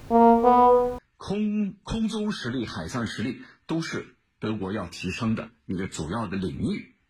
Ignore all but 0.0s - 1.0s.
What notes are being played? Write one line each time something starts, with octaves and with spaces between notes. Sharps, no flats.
A#3
B3